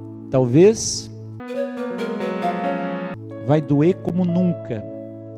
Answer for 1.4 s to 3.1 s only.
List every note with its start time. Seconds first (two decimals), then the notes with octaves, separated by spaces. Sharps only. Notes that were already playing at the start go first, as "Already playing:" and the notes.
Already playing: B3
1.48 B4
1.55 B3 C#5
1.77 A#3 B4
1.90 F#3
1.98 G#3 A#4
2.20 F#3 B4
2.42 F3 F5
2.64 C#4 C#5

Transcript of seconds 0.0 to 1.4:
talvez